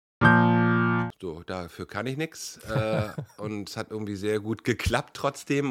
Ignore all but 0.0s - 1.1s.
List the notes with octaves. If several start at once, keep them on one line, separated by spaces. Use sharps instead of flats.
A#2 F3 G6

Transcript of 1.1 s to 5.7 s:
So, dafür kann ich nichts. Äh, und es hat irgendwie sehr gut geklappt trotzdem.